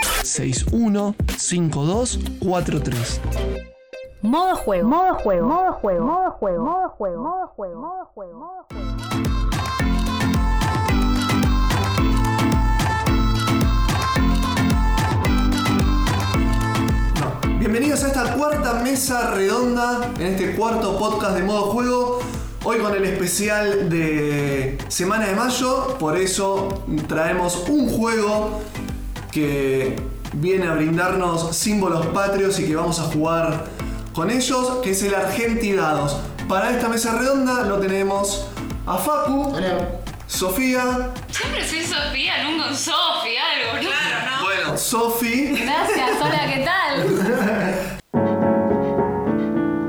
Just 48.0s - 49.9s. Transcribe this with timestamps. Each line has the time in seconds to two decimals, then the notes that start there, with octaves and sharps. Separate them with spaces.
48.14 G#2 F#3 A3 C#4 E4
48.42 G#2 F#3 A3 C#4 E4
48.69 C#2 C#3 F#3 C#4
48.98 C#2 C#3 F#3 C#4
49.26 E3 A3 D4
49.54 E3 A3 D4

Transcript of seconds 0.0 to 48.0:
6, 1, 5, 2, 4, 3. Modo juego? Modo juego. Modo juego. Modo juego. Modo juego. Modo juego. Modo juego. Modo juego. Bienvenidos a esta cuarta mesa redonda en este cuarto podcast de modo juego. Hoy con el especial de Semana de Mayo, por eso traemos un juego que viene a brindarnos símbolos patrios y que vamos a jugar con ellos, que es el Argentidados. Para esta mesa redonda lo tenemos a Facu, Sofía, Siempre soy Sofía, nunca un Sofi, algo. Claro, ¿no? bueno, Sofi, Gracias, hola, ¿qué tal?